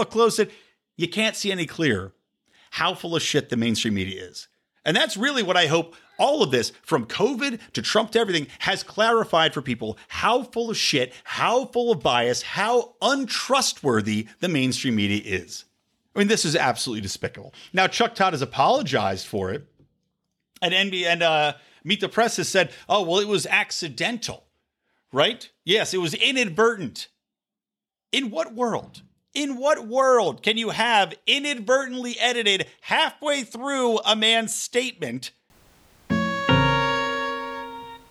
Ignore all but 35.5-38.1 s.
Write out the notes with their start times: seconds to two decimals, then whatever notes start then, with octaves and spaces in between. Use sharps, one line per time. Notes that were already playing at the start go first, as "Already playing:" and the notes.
36.10 F2 A2 C#5
36.49 A1 C#3 C4 A#4 B4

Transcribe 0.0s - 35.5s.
close at you can't see any clearer how full of shit the mainstream media is. And that's really what I hope all of this, from COVID to Trump to everything, has clarified for people how full of shit, how full of bias, how untrustworthy the mainstream media is. I mean, this is absolutely despicable. Now, Chuck Todd has apologized for it. And NB and uh, Meet the Press has said, oh, well, it was accidental, right? Yes, it was inadvertent. In what world? In what world can you have inadvertently edited halfway through a man's statement